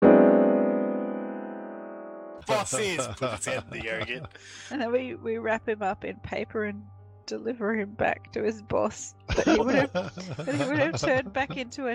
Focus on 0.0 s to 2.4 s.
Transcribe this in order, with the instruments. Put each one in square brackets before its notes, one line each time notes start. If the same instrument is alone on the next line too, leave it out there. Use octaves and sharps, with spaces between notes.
[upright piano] F#3 G#3 B3 C4 D4 E4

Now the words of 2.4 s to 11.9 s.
boss is. Put his head in the yogurt. And then we, we wrap him up in paper and deliver him back to his boss. But he would have, but he would have turned back into a